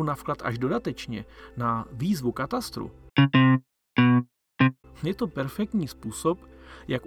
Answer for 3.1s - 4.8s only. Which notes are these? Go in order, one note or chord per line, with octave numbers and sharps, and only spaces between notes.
C#3
C3
B2
C3